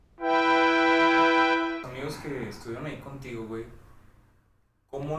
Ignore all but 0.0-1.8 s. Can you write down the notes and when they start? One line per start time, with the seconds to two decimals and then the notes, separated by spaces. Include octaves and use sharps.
0.21 E4 B4 E5 G5